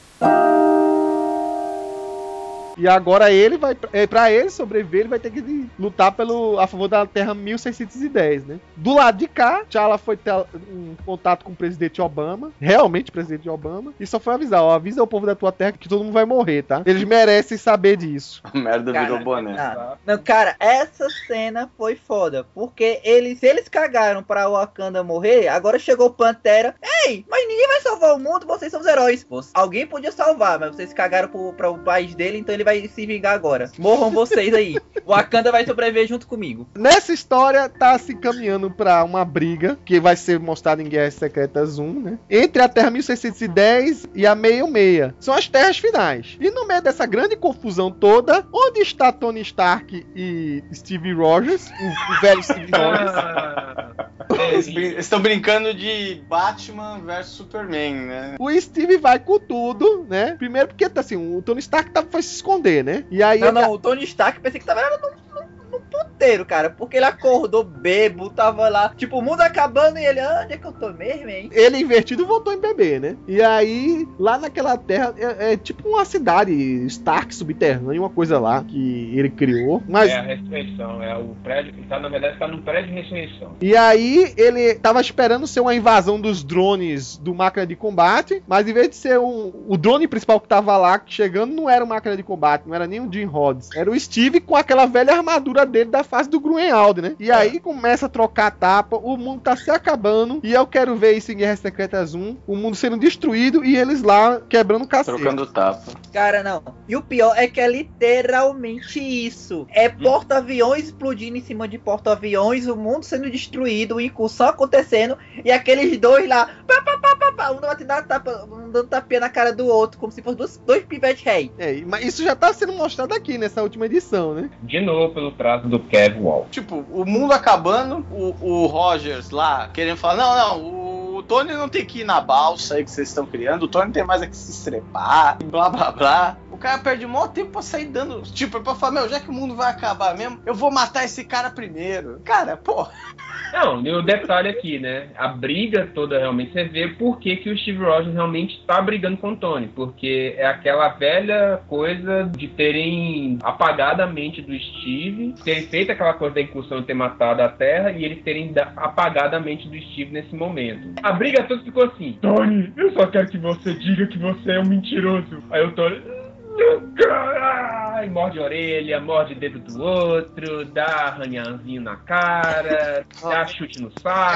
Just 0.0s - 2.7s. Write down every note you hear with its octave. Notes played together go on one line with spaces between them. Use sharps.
D#4 G4 E5 F5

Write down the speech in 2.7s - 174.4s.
E agora ele vai. É, pra ele sobreviver, ele vai ter que lutar pelo, a favor da Terra 1610, né? Do lado de cá, T'Challa foi ter um contato com o presidente Obama. Realmente, o presidente Obama. E só foi avisar: ó, avisa o povo da tua terra que todo mundo vai morrer, tá? Eles merecem saber disso. A merda Cara, virou boné. Não, não, cara, essa cena foi foda. Porque eles, se eles cagaram pra Wakanda morrer, agora chegou Pantera. Ei, mas ninguém vai salvar o mundo, vocês são os heróis. Pô, alguém podia salvar, mas vocês cagaram pro, pra o país dele, então ele vai se vingar agora. Morram vocês aí. Wakanda vai sobreviver junto comigo. Nessa história, tá se caminhando pra uma briga, que vai ser mostrada em Guerras Secretas 1, né? Entre a Terra 1610 e a 66. São as terras finais. E no meio dessa grande confusão toda, onde está Tony Stark e Steve Rogers, o, o velho Steve Rogers? Eles estão brincando de Batman versus Superman, né? O Steve vai com tudo, né? Primeiro porque, assim, o Tony Stark tava, foi se esconder, né? E aí... Não, não, o Tony Stark pensei que tava no, no, no roteiro, cara. Porque ele acordou bebo, tava lá, tipo, o mundo acabando e ele, ah, onde é que eu tô mesmo, hein? Ele invertido voltou em bebê, né? E aí, lá naquela terra, é, é tipo uma cidade Stark subterrânea, uma coisa lá que ele criou. Mas É a ressurreição, é o prédio. Tá, na verdade, tá num prédio de ressurreição. E aí ele tava esperando ser uma invasão dos drones do máquina de combate, mas em vez de ser um, o drone principal que tava lá chegando, não era o máquina de combate, não era nem o Jim Rhodes. Era o Steve com aquela velha armadura dele da fase do Grunwald, né? E aí começa a trocar a tapa, o mundo tá se acabando, e eu quero ver isso em Guerras Secretas 1, o mundo sendo destruído e eles lá quebrando o cacete. Trocando tapa. Cara, não. E o pior é que é literalmente isso. É porta-aviões explodindo em cima de porta-aviões, o mundo sendo destruído, incursão acontecendo, e aqueles dois lá, pá, pá, pá, pá, pá, um dando tapa, um dando tapinha na cara do outro, como se fossem dois, dois pivetes rei. É, mas isso já tá sendo mostrado aqui nessa última edição, né? De novo, pelo traço do Kev Wall. Tipo, o mundo acabando, o, o Rogers lá querendo falar: não, não, o Tony não tem que ir na balsa aí que vocês estão criando, o Tony tem mais é que se estrepar, blá blá blá. O cara perde maior tempo pra sair dando. Tipo, pra falar: meu, já que o mundo vai acabar mesmo, eu vou matar esse cara primeiro. Cara, pô. Não, e o detalhe aqui, né? A briga toda realmente, você vê por que, que o Steve Rogers realmente está brigando com o Tony. Porque é aquela velha coisa de terem apagado a mente do Steve, terem feito aquela coisa da incursão de ter matado a Terra e eles terem apagado a mente do Steve nesse momento. A briga toda ficou assim: Tony, eu só quero que você diga que você é um mentiroso. Aí o Tony. Ai, morde a orelha, morde o dedo do outro, dá arranhãozinho na cara, dá chute no saco.